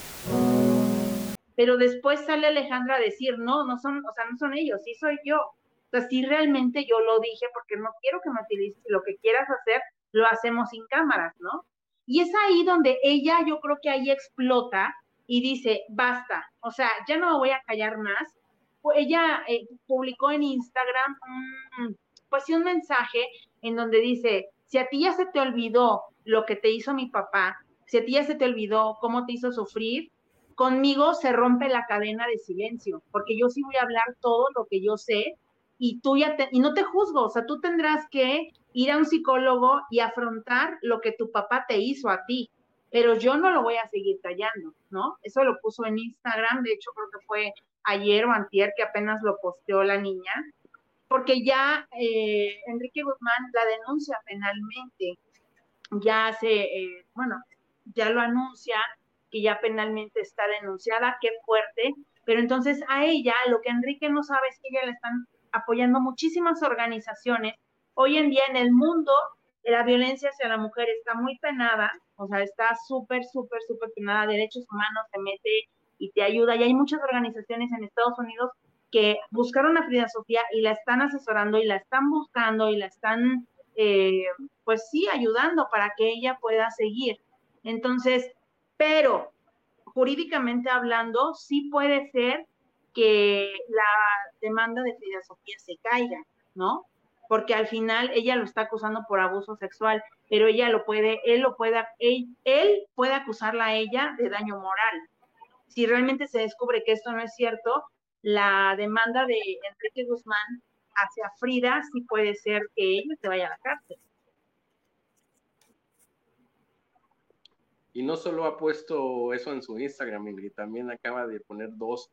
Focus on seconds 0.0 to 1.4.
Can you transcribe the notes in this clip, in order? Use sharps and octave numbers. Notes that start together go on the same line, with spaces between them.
B2 F#3 G#3 B3